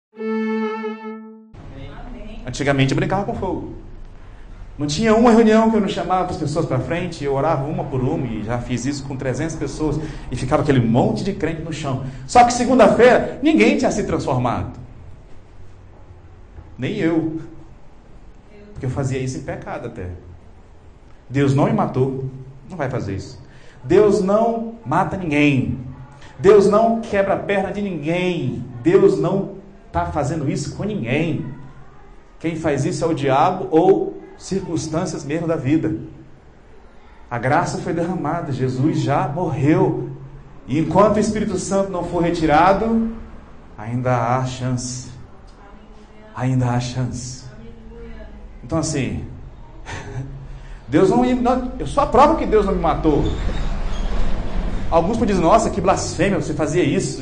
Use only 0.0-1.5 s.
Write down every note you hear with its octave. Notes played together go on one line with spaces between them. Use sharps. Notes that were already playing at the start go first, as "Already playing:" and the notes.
A3 A4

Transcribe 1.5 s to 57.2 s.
Antigamente eu brincava com fogo. Não tinha uma reunião que eu não chamava as pessoas para frente, eu orava uma por uma e já fiz isso com 300 pessoas e ficava aquele monte de crente no chão. Só que segunda-feira ninguém tinha se transformado. Nem eu. Porque eu fazia isso em pecado até. Deus não me matou. Não vai fazer isso. Deus não mata ninguém. Deus não quebra a perna de ninguém. Deus não está fazendo isso com ninguém. Quem faz isso é o diabo ou circunstâncias mesmo da vida. A graça foi derramada, Jesus já morreu. E enquanto o Espírito Santo não for retirado, ainda há chance. Ainda há chance. Então assim, Deus não, eu sou a prova que Deus não me matou. Alguns podem dizer, nossa, que blasfêmia, você fazia isso.